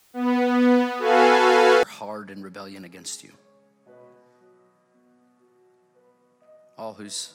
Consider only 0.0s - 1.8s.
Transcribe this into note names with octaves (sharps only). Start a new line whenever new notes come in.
B3
F#4 A4 B4 F5 G#5